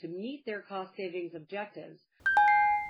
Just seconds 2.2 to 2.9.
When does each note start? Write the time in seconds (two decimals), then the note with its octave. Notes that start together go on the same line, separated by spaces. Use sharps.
2.26 G6
2.37 G#5
2.48 C7